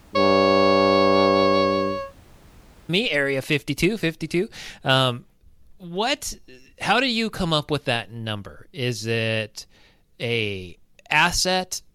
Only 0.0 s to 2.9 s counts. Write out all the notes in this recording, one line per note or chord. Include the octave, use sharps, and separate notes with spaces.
G2 C#5